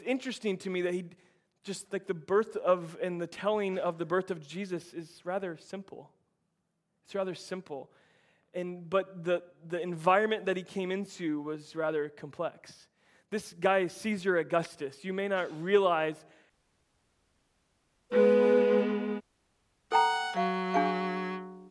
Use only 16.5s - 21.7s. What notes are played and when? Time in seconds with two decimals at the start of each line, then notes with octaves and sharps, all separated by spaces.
18.12 G#3 B3 B4
19.92 A4 F#5 G5 A#5
20.37 F#3 F5
20.74 D4 G#4 F5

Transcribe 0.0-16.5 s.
interesting to me that he, just like the birth of and the telling of the birth of Jesus is rather simple. It's rather simple. And, but the, the environment that he came into was rather complex. This guy, Caesar Augustus, you may not realize